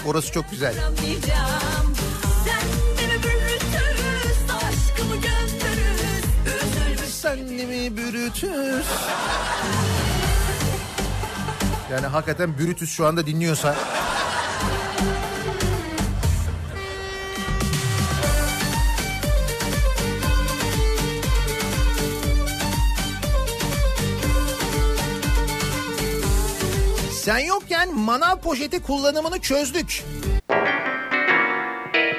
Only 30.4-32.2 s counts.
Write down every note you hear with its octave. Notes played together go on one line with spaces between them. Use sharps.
A#1 E2 A2 A#3 G4
C#4 D4 G5
C4
C4 D4 F#4
E3 A#3 C#4 F4 F#4
E4 A#4 B4 D5 D#5 F#5